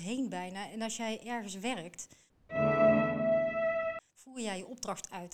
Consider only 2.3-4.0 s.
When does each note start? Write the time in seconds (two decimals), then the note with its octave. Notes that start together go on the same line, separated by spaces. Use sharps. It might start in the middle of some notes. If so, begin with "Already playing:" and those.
2.55 E2 D3 A3 D4 E5
3.19 E5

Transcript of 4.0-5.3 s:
voer jij je opdracht uit.